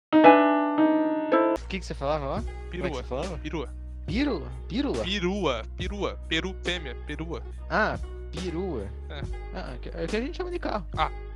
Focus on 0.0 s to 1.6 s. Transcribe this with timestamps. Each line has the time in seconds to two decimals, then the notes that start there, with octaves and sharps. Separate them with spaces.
0.13 D#4
0.24 D4 B4 E5 G#5
0.78 D#4
1.32 E4 A4 C5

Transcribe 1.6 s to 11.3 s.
O que, que você falava lá? Como é que falava? Perua. Pírula? Pírula? Perua. Perua. Peru fêmea. Perua. Ah, perua. É. Ah, que- é que a gente chama de carro.